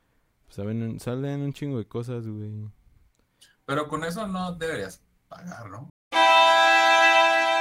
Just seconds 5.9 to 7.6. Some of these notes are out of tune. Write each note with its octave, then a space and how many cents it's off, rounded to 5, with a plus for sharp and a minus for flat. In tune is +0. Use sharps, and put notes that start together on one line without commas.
E4 +0 G5 +0